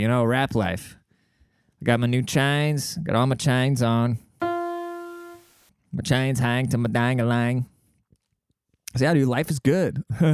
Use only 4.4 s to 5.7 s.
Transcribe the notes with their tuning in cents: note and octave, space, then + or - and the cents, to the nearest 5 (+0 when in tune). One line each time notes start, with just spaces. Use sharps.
F4 -20